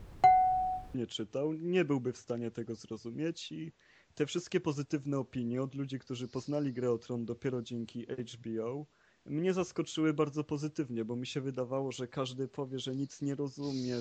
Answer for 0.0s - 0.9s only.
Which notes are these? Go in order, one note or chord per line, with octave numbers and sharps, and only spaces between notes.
F#5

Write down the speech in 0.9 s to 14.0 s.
nie czytał, nie byłby w stanie tego zrozumieć i te wszystkie pozytywne opinie od ludzi, którzy poznali grę o Tron dopiero dzięki HBO, mnie zaskoczyły bardzo pozytywnie, bo mi się wydawało, że każdy powie, że nic nie rozumie,